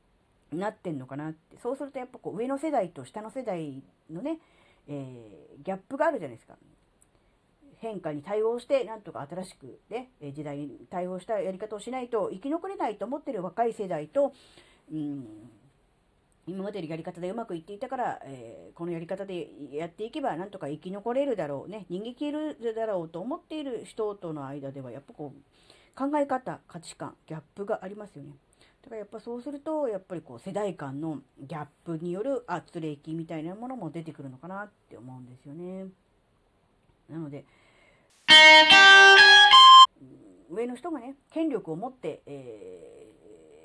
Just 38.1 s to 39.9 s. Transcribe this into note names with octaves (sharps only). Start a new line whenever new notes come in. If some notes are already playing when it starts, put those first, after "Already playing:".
D#4
G4
G#5
C6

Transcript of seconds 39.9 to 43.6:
上の人がね、権力を持って、えー